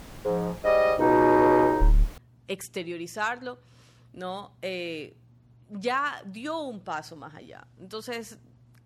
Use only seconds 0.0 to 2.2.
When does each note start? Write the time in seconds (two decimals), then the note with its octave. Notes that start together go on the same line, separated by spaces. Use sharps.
0.25 G#2 F3
0.64 G#2 G3 D#5
0.99 C#2 B2 D#4
1.80 D1